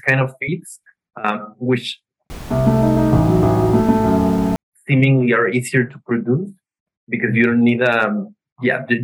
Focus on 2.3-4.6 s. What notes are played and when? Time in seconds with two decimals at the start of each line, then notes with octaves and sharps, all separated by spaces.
2.50 C2
2.66 A3
2.82 D#4
2.97 D#4
3.12 A1
3.27 F#3
3.42 A1
3.57 F#3
3.73 A3
3.88 A3
4.04 F#2
4.19 F#2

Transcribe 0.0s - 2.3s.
kind of feeds, um, which